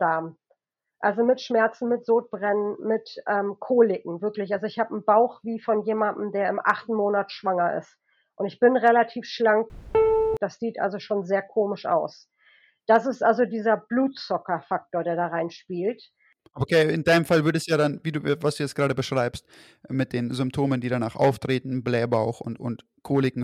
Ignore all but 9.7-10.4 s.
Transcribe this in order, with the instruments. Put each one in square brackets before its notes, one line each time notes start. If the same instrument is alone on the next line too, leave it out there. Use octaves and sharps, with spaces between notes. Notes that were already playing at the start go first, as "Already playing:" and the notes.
[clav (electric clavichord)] A4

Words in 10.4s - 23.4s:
das sieht also schon sehr komisch aus. Das ist also dieser Blutzuckerfaktor, der da reinspielt. Okay, in deinem Fall würde es ja dann, wie du, was du jetzt gerade beschreibst, mit den Symptomen, die danach auftreten, Blähbauch und, und Koliken,